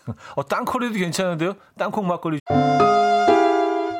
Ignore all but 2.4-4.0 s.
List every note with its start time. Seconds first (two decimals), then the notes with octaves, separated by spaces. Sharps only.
2.50 D3 C4 F5
2.80 G#3 D#6
3.27 E4 G4 G#4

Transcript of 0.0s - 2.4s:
어, 땅컬리도 괜찮은데요? 땅콩 막걸리